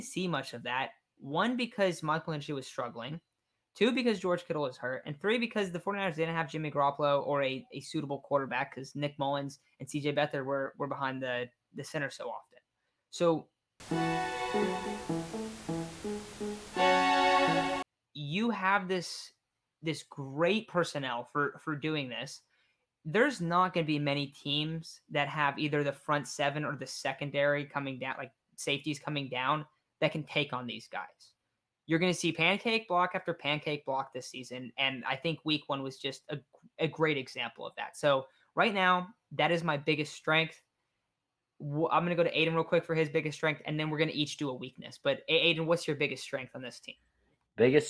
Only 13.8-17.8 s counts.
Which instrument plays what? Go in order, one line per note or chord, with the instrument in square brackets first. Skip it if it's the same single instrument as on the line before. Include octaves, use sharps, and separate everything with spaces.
[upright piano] E3 [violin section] F#4 B4 F#5 A5
[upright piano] G#3
F#3
G#3
E3
A3
E3
G#3
G#3
[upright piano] F#3 [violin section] C#4 F#4 C#5 F#5 A5
[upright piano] E3